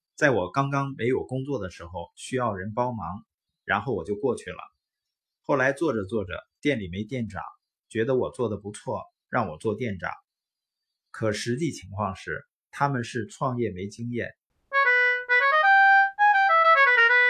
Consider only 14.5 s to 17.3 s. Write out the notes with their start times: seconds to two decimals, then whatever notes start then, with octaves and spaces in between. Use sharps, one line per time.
14.73 C#5
14.85 B4
15.30 B4
15.41 C#5
15.52 D#5
15.63 G5
16.19 G#5
16.34 G5
16.49 E5
16.64 E5
16.76 C#5
16.86 B4
16.97 A#4
17.09 B4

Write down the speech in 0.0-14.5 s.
在我刚刚没有工作的时候需要人帮忙，然后我就过去了。后来做着做着，店里没店长，觉得我做的不错，让我做店长。可实际情况是，他们是创业没经验，